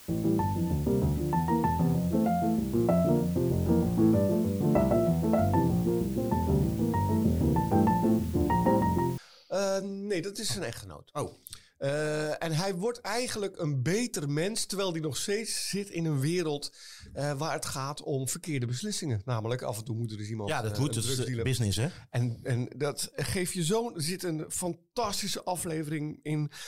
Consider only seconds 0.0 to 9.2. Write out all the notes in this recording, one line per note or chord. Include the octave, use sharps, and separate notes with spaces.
A1
A2 E3 G3
G1 A5
F2 E3
D2
C3 G3 A#3
D2
D3 F3
E2 A5
E3 A#3 A#5
E1 A5
E2 C3
F2
E3 A3 C4
F2 F5
E3 A3
C2
A#2 F3
F2 E5
D3 F3 A#3
F2
C3 F3
F1
F2 E3 A#3
A#1
A2 E3 A3
G2 D5
F3 A3
G2
D3 F3 A3
C2 E5
A#2 F3 E5
E2
E3 A3
E5
G1 F5
F2 C3 E3 A5
A#1
A#2 F3 A#3
C2
A#2 G3 C4
E1 A5
D2 C3 G3
A1
A2 E3 A#3
G1 A#5
G2 E3 A3
E1
D2 C3 E3 A#3
A1 A5
G2 E3 A3 G5
A#1 A5
A2 F3 A3 C4
E1
D2 D3 F3
A#1 A#5
A2 G3 C4 A#5
F1 A#5
C3 F3 A#5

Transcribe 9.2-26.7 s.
Eh, nee, dat is zijn echtgenoot. Oh. Eh, en hij wordt eigenlijk een beter mens, terwijl hij nog steeds zit in een wereld eh, waar het gaat om verkeerde beslissingen. Namelijk, af en toe moet er dus iemand. Ja, dat eh, moet. drugsdealer- business, hè? en, en dat geeft je zo'n. Er zit een fantastische aflevering in.